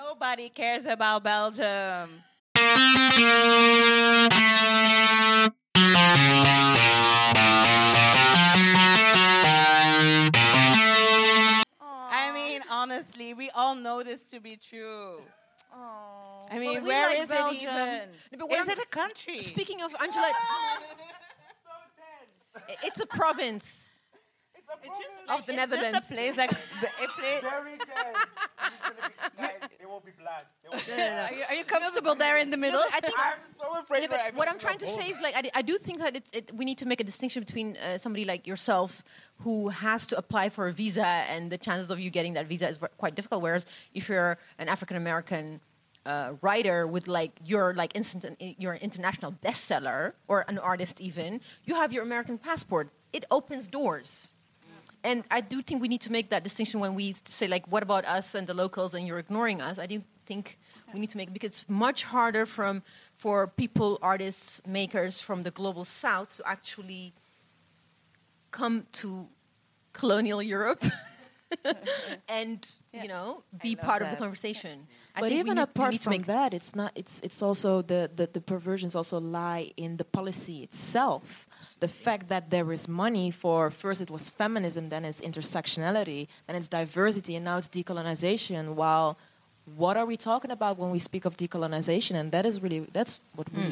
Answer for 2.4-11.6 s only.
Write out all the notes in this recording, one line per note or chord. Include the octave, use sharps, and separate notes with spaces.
A#3
C4
C4
C4
A#3
F#3
A3
F#3
F3
C#3
C#3
A#2
A2
A#2
A#2
C3
F3
F#3
F#3
A3
F#3
D#3
A#2
C3
A3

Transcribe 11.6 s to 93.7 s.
I mean, honestly, we all know this to be true. Oh. I mean, where like is Belgium. it even? No, is I'm- it a country? speaking of Angela, it's a province. It's just, Of the it's Netherlands. Just a place like the, a place. Very tense. It's gonna be, guys, they won't be black. Won't be Are you, are you comfortable there in the middle? I think I'm so afraid. Yeah, but what I'm trying to say is like I do think that it's, it, we need to make a distinction between uh, somebody like yourself who has to apply for a visa and the chances of you getting that visa is quite difficult. Whereas if you're an African American uh, writer with like you're like instant you're an international bestseller or an artist even you have your American passport. It opens doors. And I do think we need to make that distinction when we say like, what about us and the locals, and you're ignoring us. I do think we need to make because it's much harder from for people, artists, makers from the global south to actually come to colonial Europe and you know be love part of the that. conversation. I but think we even need- apart need to from make that, it's not. It's it's also the, the the perversions also lie in the policy itself. The fact that there is money for first it was feminism, then it's intersectionality, then it's diversity, and now it's decolonization. While what are we talking about when we speak of decolonization? And that is really that's what really hmm.